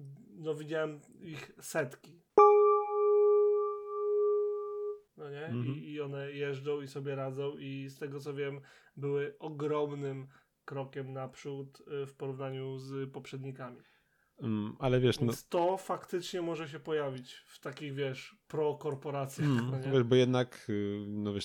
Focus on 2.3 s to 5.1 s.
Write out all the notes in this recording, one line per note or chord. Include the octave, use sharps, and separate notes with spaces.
G#4 D6